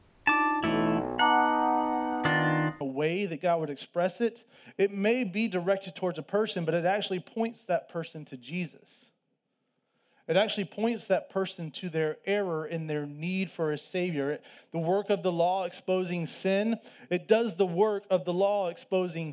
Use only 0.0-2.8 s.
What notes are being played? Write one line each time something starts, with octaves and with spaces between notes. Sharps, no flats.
D4 D#4 F4 A5 D6
B1 E3 A3 E4
B3 D#4 F#5 A5 A#5 D6
D#3 D4 F4 D#6 A6 A#6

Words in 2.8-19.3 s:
a way that God would express it, it may be directed towards a person, but it actually points that person to Jesus. It actually points that person to their error and their need for a Savior. The work of the law exposing sin, it does the work of the law exposing